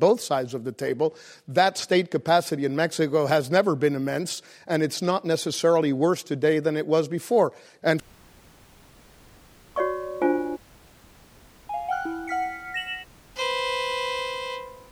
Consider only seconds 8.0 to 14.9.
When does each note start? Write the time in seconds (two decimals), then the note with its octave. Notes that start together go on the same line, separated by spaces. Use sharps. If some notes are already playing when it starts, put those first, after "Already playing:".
9.76 F#4 C#5 D5 C#6
10.22 D4 F4 C5 G#5
11.69 F5 G#5
11.88 F#5 G5 F6 F#6
12.05 E4
12.28 F#5 F6 B6 C#7
12.74 A#6 E7 F#7
13.36 B4 C5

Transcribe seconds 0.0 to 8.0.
both sides of the table, that state capacity in Mexico has never been immense, and it's not necessarily worse today than it was before. And